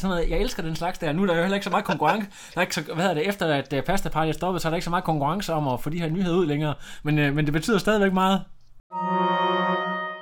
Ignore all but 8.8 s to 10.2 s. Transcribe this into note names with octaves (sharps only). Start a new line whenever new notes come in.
F3 F#3 D#5 A#5